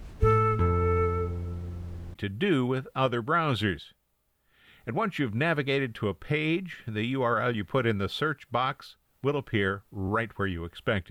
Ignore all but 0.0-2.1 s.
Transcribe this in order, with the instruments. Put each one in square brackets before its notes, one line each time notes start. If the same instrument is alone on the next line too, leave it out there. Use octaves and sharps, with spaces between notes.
[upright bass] A2 [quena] A4
[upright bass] F2 [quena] A4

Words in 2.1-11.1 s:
to do with other browsers. And once you've navigated to a page, the URL you put in the search box will appear right where you expect